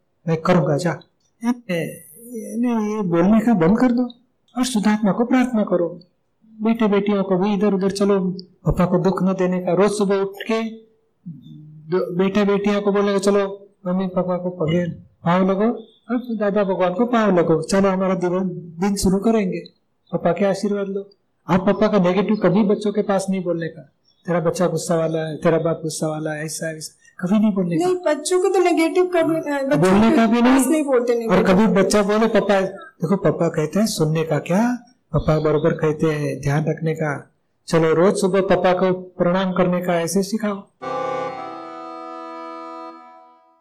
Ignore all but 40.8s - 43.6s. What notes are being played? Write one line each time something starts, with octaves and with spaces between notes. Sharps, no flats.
F#2 C3 E3 C4 G4 F#5
B3 E4